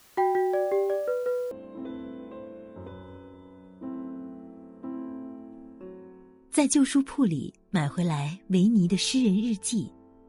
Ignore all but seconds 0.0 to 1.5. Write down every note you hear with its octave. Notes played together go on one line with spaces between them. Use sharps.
F#4 G5
F#4
D5
G4
D5
B4
B4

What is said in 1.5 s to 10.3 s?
在旧书铺里买回来维尼的诗人日记，